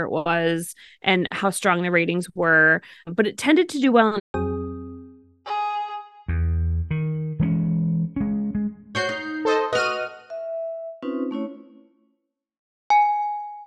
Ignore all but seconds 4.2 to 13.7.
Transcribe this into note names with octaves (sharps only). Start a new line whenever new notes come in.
F2 F#3 C4 G#4 D#6
G#4
E2
D#3
E3 G#3 B3 C#4
G#3 C#4
G#3
F#4 C5 C#5 G6 C7
D#4
A4 C5 D#5
F#4 B4 D#5 F6 D#7
E5
C4 C#4 D#4 F4 B4 C5
A3 C#4 E4 C#5
G#5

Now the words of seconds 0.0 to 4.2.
it was and how strong the ratings were but it tended to do well in